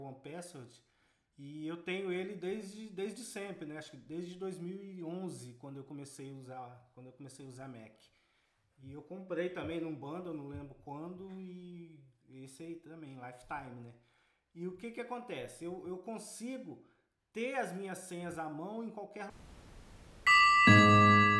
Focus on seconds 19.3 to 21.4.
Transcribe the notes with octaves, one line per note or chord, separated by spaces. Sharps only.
D6 D#6 B6
G#2 G#6